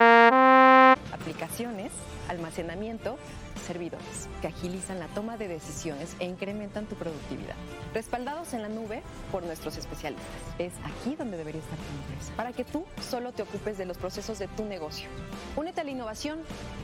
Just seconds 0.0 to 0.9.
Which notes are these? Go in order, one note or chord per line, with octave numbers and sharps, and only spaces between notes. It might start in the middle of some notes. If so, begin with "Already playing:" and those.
Already playing: A#3
C4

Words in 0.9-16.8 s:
aplicaciones, almacenamiento, servidores, que agilizan la toma de decisiones e incrementan tu productividad. Respaldados en la nube por nuestros especialistas. Es aquí donde debería estar tu empresa, para que tú solo te ocupes de los procesos de tu negocio. Únete a la innovación